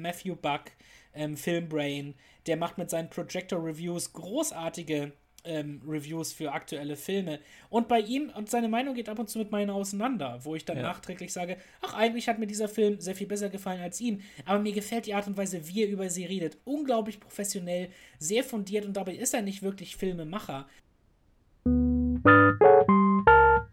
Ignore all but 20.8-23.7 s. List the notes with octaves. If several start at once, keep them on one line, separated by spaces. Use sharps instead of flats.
D2 B3
G#2 D4 B4 D#6 F6 A6
G#4 A4 C#5 F#5
G3 C6
C#2 A#4 A5 F6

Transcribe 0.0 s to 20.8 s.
Matthew Buck, ähm, Filmbrain, der macht mit seinen Projector Reviews großartige ähm, Reviews für aktuelle Filme. Und bei ihm, und seine Meinung geht ab und zu mit meiner auseinander, wo ich dann ja. nachträglich sage, ach, eigentlich hat mir dieser Film sehr viel besser gefallen als ihm, aber mir gefällt die Art und Weise, wie er über sie redet. Unglaublich professionell, sehr fundiert und dabei ist er nicht wirklich Filmemacher.